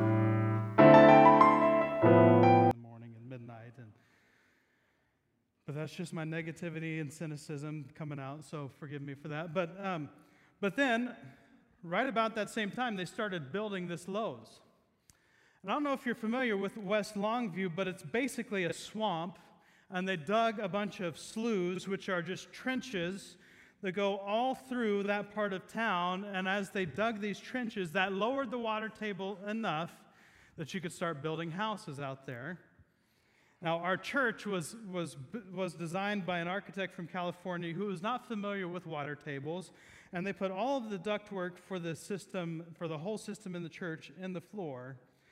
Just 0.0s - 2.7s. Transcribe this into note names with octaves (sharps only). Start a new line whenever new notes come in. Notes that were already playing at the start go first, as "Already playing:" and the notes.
Already playing: A2 G3 D4
D3 A3 C4 E4
A5
G5
B5
C6
E5
E5
A2 F3 B3 E5
G5